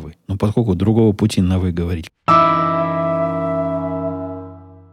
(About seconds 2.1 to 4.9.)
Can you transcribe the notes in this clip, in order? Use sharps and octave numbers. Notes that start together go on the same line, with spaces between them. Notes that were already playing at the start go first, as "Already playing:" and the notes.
F#2 E3 D#4 E4 E5 D6 E6